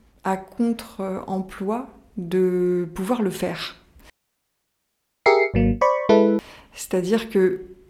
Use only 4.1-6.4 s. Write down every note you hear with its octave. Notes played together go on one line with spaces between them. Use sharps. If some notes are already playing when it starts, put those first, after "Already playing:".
G4 G#4 A#4 E5 C7 C#7
G#1 F#3 A#3
C5 D5 B5 C#6
G#3 E4 A4 B4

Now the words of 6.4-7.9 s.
C'est-à-dire que